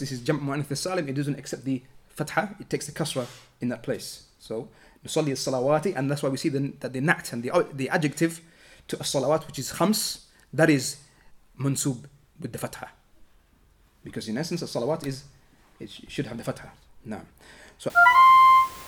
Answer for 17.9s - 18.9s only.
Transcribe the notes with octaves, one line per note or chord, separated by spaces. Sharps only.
F5
B5
C6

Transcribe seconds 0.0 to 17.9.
this is جمع مؤنث salim, it doesn't accept the fatha. It takes the kasra in that place. So نصلي الصلوات and that's why we see the, that the nat and the, the adjective to a salawat which is khams that is mansub with the fatha. Because in essence, the salawat is, it should have the fatha. نعم. So